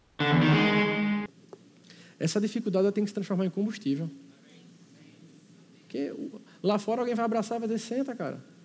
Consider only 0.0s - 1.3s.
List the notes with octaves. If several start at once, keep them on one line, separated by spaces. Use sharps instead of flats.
D3
E2
D#3
G#3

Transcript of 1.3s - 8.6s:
Essa dificuldade tem que se transformar em combustível. Porque lá fora alguém vai abraçar e vai dizer, senta, cara.